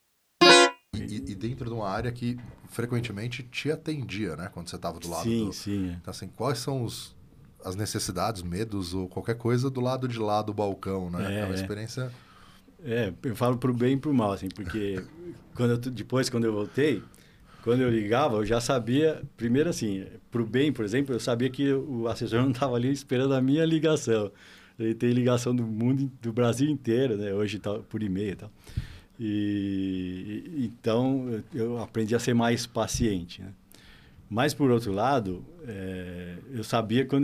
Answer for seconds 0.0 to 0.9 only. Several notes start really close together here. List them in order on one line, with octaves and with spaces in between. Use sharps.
F4 C#4 B4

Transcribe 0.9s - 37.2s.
E, e, e dentro de uma área que frequentemente te atendia, né? Quando você estava do lado sim, do... Sim, é. Então, assim, quais são os, as necessidades, medos ou qualquer coisa do lado de lá do balcão, né? É, é uma experiência... É, eu falo pro bem e pro mal, assim, porque quando eu, depois, quando eu voltei, quando eu ligava, eu já sabia, primeiro assim, pro bem, por exemplo, eu sabia que o assessor não estava ali esperando a minha ligação. Ele tem ligação do mundo, do Brasil inteiro, né? Hoje tá por e-mail e tal. E, então, eu aprendi a ser mais paciente, né? Mas, por outro lado, é, eu sabia quando